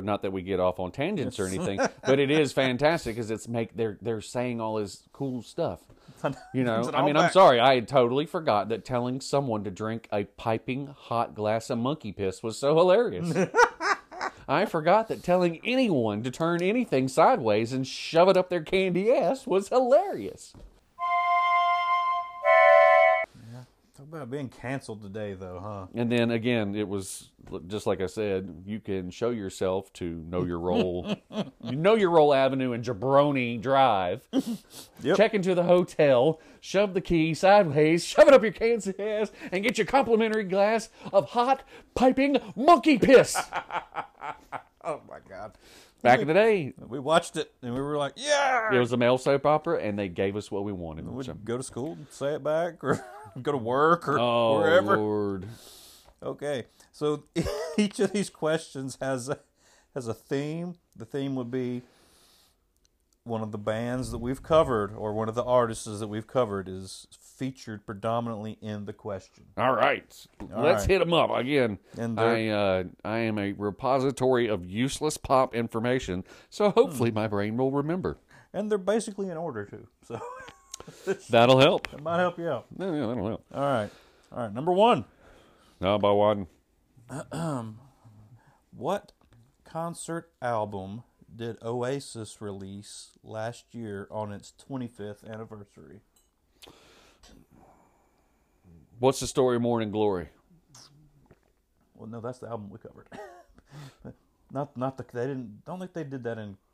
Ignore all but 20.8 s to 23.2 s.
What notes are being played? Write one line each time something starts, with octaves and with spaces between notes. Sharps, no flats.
F5 C6
D5 E5 F#5 C6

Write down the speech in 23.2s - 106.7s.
Yeah. Talk about being canceled today, though, huh? And then again, it was just like I said, you can show yourself to know your role. you know your role avenue and Jabroni Drive. Yep. Check into the hotel, shove the key sideways, shove it up your cancer ass, and get your complimentary glass of hot, piping monkey piss. Oh my God! Back in the day, We watched it and we were like, "Yeah!" it was a male soap opera, and they gave us what we wanted. We'd So- go to school, and say it back, or go to work, or oh, wherever. Lord. Okay, so each of these questions has a, has a theme. The theme would be one of the bands that we've covered, or one of the artists that we've covered, is featured predominantly in the question. All right, let's right. hit them up again. And I uh, I am a repository of useless pop information, so hopefully my brain will remember. And they're basically in order too, so That'll help. it might help you out. Yeah, yeah, that'll help. All right, all right. Number one, Now, by one, what concert album did Oasis release last year on its 25th anniversary? What's the story of Morning Glory? Well, no, that's the album we covered. not, not the. They didn't. Don't think they did that in